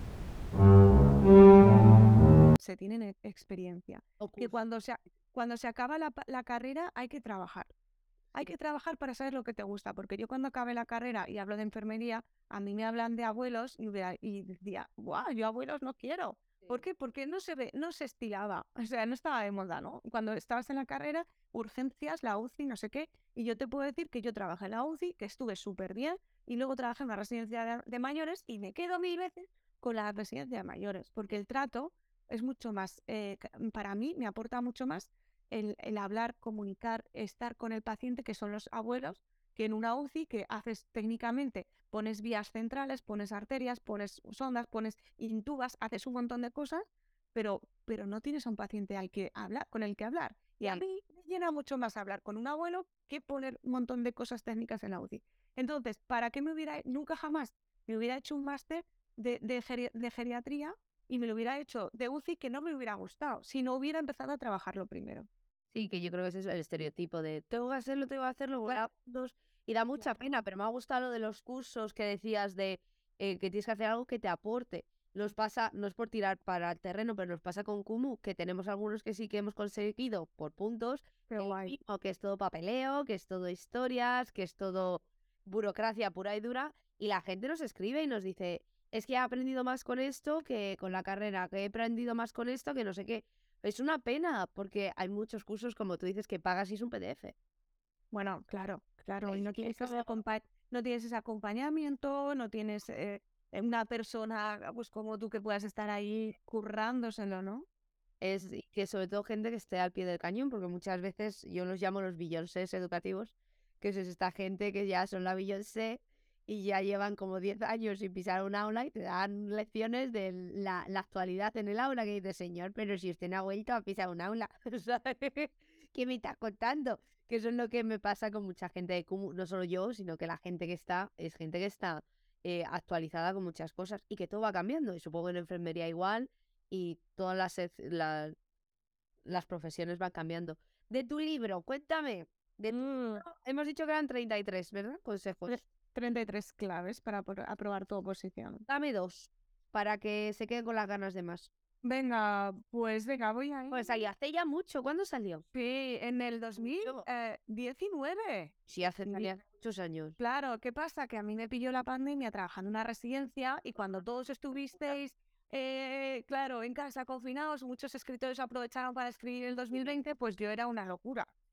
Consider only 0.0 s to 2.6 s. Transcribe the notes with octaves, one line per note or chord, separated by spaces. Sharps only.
G2
C#2
G3
A2
D#2